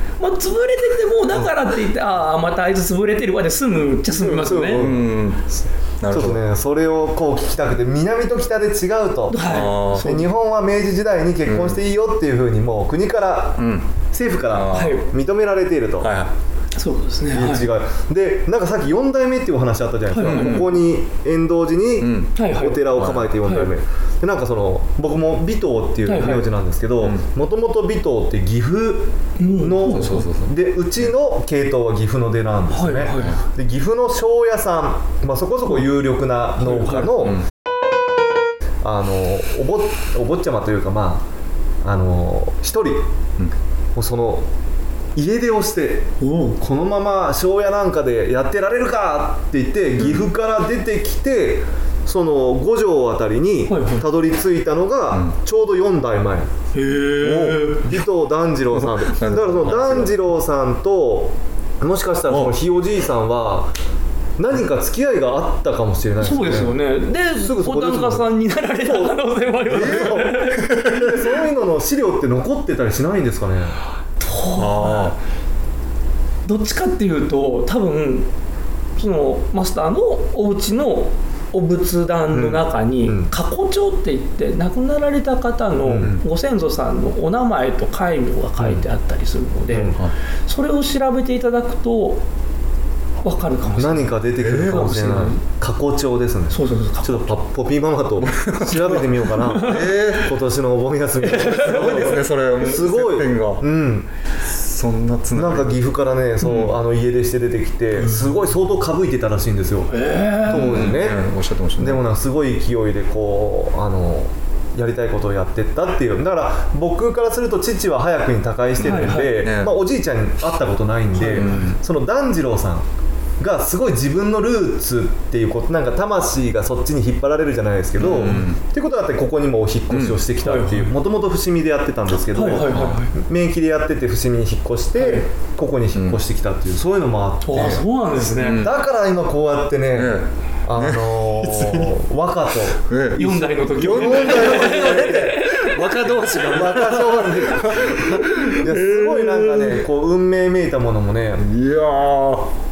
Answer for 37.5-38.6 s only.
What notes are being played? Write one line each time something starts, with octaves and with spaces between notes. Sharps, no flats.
B4
C5
B4
B4
A#4
B4
A#4